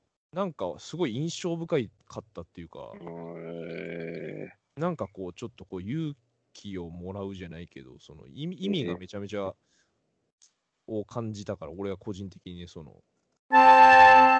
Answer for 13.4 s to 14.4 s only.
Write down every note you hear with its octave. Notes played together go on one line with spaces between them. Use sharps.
C4 A5